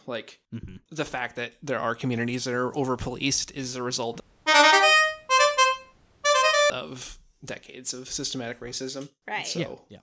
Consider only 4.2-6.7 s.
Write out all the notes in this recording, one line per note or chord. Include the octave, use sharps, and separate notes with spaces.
D#4
D4
D#4
G4
D#5
C5
D5
C5
D5
C5
D#5
D5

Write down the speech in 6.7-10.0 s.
of decades of systematic racism. Right. So Yeah, yeah.